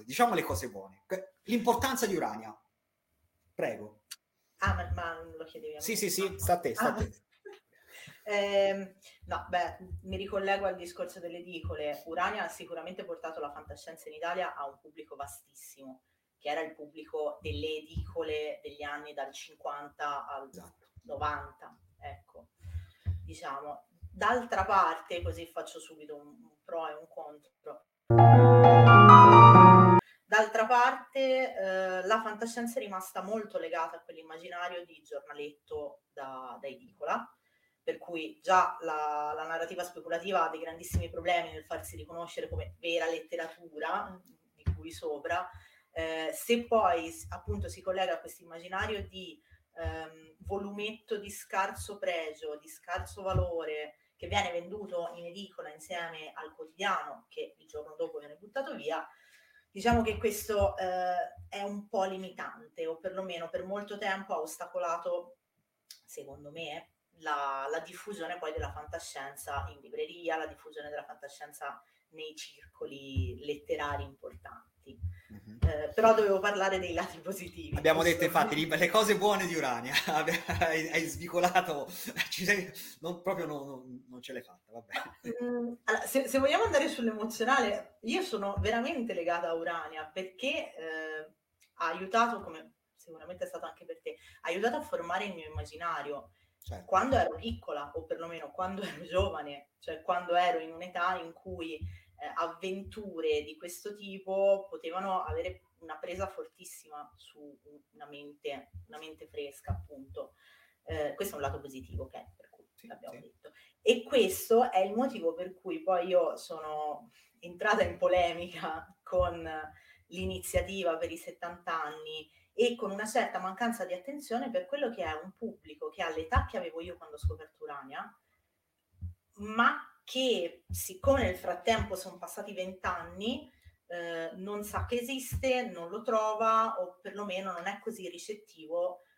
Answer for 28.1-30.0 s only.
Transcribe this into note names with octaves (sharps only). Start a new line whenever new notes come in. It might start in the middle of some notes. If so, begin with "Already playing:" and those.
Already playing: A#2
F5 G#5
B3
A#2 F5 G#5
D6 F6
G#3
B5 D#6
A#2
A#5 D6
F#3 A#5 D6